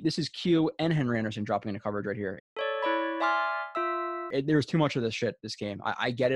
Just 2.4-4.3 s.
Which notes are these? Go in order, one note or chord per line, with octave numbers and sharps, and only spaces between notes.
A4 C#5 D5
E4 C#5 D5 B5
D5 E5 G#5 C6 D6 F6
F4 E5 E6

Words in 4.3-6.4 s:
It, there's too much of this shit this game. I, I, get it.